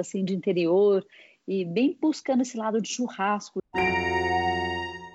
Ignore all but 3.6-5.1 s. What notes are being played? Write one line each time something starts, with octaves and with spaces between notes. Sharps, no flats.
F2 F#3 F#5 A#5 D7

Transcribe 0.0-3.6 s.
assim de interior e bem buscando esse lado de churrasco,